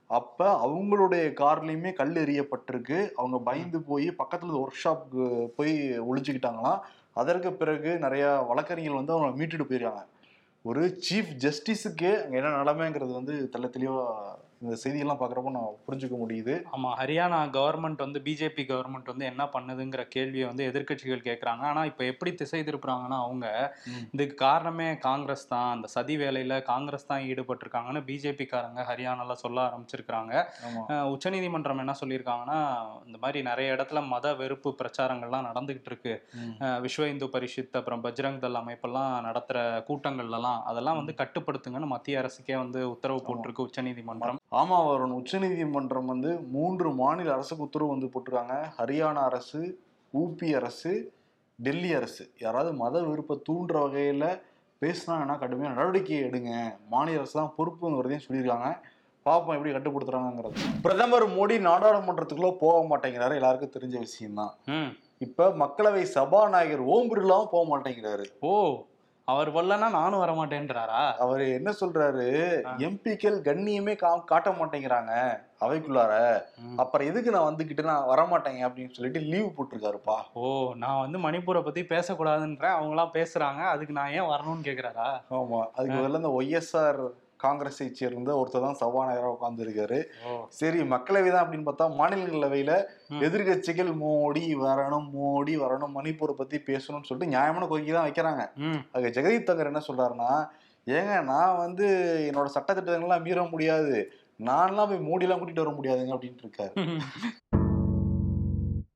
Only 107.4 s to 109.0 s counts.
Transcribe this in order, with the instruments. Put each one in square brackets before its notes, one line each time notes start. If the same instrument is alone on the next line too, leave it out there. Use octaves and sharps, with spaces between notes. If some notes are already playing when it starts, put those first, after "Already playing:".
[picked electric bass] F#1 C#2 F#2 A2